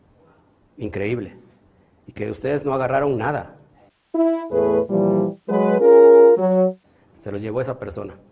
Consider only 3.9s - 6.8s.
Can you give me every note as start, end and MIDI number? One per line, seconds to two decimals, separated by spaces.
4.14 4.43 64
4.51 4.79 40
4.51 4.79 45
4.51 4.79 57
4.51 4.79 68
4.51 4.79 71
4.90 5.26 46
4.90 5.26 52
4.90 5.26 53
4.90 5.26 55
5.49 5.76 54
5.49 5.76 56
5.49 5.76 71
5.80 6.32 61
5.80 6.32 65
5.80 6.32 68
5.80 6.32 70
6.38 6.64 54